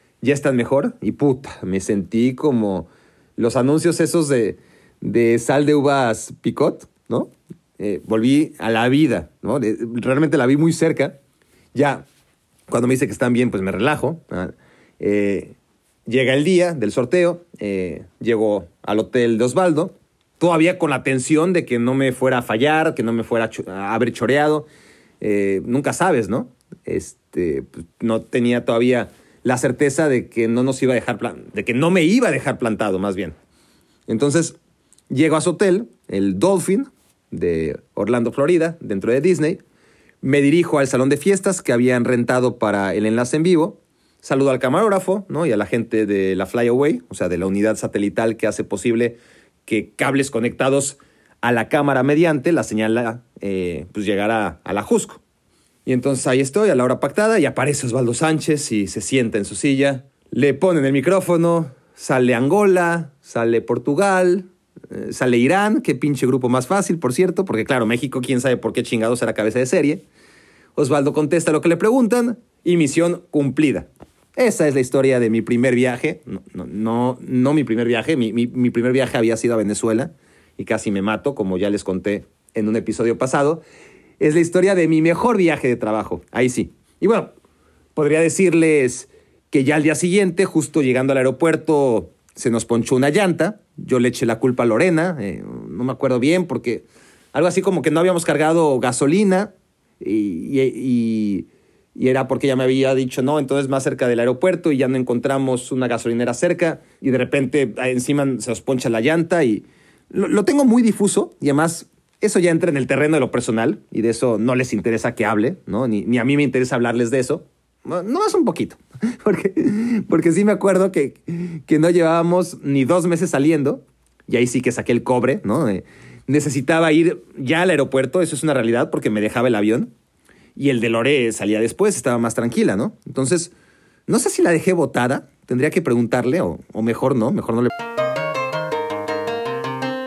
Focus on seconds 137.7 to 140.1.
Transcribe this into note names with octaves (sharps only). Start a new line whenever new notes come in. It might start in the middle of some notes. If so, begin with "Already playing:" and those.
Already playing: F5
A#3
C3 D#5
D#3 C#5
C3 C5
D#3 C5
G#2 A#4
G#2
G#2 A#4
A#3
C3
C3
C4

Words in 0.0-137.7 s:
ya están mejor. Y puta, me sentí como los anuncios esos de, de sal de uvas picot, ¿no? Eh, volví a la vida, ¿no? realmente la vi muy cerca. Ya, cuando me dice que están bien, pues me relajo. Eh, llega el día del sorteo, eh, llego al hotel de Osvaldo, todavía con la tensión de que no me fuera a fallar, que no me fuera a haber choreado. nunca sabes, ¿no? Este, pues, no tenía todavía la certeza de que no nos iba a dejar, de que no me iba a dejar plantado, más bien. Entonces, llego a su hotel, el Dolphin, de Orlando, Florida, dentro de Disney. Me dirijo al salón de fiestas que habían rentado para el enlace en vivo. Saludo al camarógrafo ¿no? y a la gente de la Flyaway, o sea, de la unidad satelital que hace posible que cables conectados a la cámara mediante la señal eh, pues llegará a la Jusco. Y entonces ahí estoy a la hora pactada y aparece Osvaldo Sánchez y se sienta en su silla. Le ponen el micrófono, sale Angola, sale Portugal, eh, sale Irán, qué pinche grupo más fácil, por cierto, porque claro, México, quién sabe por qué chingados era cabeza de serie. Osvaldo contesta lo que le preguntan y misión cumplida. Esa es la historia de mi primer viaje. No, no, no, mi primer viaje, mi, mi primer viaje había sido a Venezuela y casi me mato, como ya les conté en un episodio pasado es la historia de mi mejor viaje de trabajo. Ahí sí. Y bueno, podría decirles que ya al día siguiente, justo llegando al aeropuerto, se nos ponchó una llanta. Yo le eché la culpa a Lorena, eh, no me acuerdo bien, porque algo así como que no habíamos cargado gasolina y, era porque ella me había dicho, no, entonces más cerca del aeropuerto y ya no encontramos una gasolinera cerca y de repente encima se nos poncha la llanta y lo, tengo muy difuso y además eso ya entra en el terreno de lo personal y de eso no les interesa que hable, ¿no? Ni, ni a mí me interesa hablarles de eso. No, más un poquito, porque, porque sí me acuerdo que, que no llevábamos ni dos meses saliendo y ahí sí que saqué el cobre, ¿no? necesitaba ir ya al aeropuerto, eso es una realidad porque me dejaba el avión y el de Lore salía después, estaba más tranquila, ¿no? Entonces, no sé si la dejé botada, tendría que preguntarle o, mejor no, mejor no le